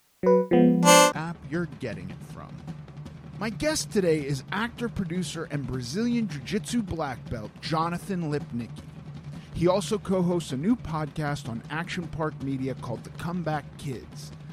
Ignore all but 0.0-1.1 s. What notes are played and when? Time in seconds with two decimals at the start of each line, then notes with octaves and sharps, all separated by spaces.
0.23 F#3 B4
0.51 F3 G#3 B3
0.86 D4 C5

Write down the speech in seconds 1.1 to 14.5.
app you're getting it from. My guest today is actor, producer, and Brazilian Jiu Jitsu black belt Jonathan Lipnicki. He also co hosts a new podcast on Action Park Media called The Comeback Kids.